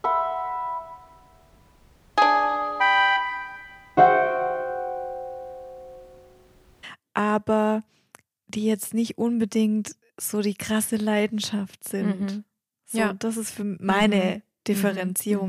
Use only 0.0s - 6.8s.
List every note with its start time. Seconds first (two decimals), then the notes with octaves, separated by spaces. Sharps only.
0.04 E5 F#5 B5 C6
2.18 D4 G#4
2.80 G5 B5
3.97 F#4 C5 E5 F#5 G5